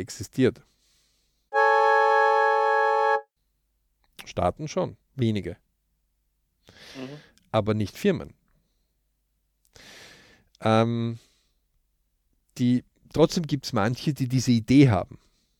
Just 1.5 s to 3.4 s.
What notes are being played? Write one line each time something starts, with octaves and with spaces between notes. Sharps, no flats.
A4 C#5 G#5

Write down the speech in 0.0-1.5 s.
existiert.